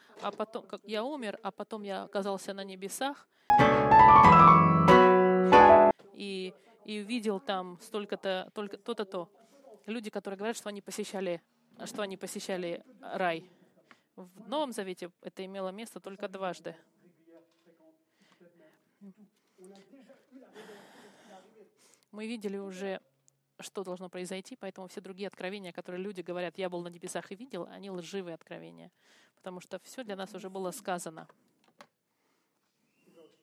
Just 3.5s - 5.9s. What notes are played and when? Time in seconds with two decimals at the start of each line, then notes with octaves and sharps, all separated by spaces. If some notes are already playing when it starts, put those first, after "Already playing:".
Already playing: G#5
3.59 C#2 B2 A3 D4 A4
3.91 A5
3.99 B5
4.08 D6
4.16 C#6
4.23 F#2 E3 G#3 B5
4.32 E6
4.40 D6
4.47 C#6
4.88 F#3 B3 F#4 B4 B5
5.52 G#3 D4 F#4 B4 A5
5.60 G#5
5.69 E5